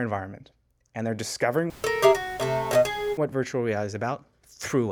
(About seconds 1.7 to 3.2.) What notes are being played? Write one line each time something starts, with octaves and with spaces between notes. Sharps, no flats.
A4 A#4
G4 G#4 A#4 E5
F#4
C3 A3 A4
B2 A4 D#5
G#4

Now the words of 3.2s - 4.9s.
what virtual reality is about through